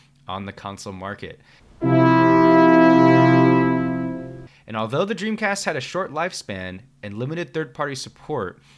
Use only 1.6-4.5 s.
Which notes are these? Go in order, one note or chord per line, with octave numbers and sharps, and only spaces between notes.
C3 F3 E4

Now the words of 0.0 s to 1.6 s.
on the console market.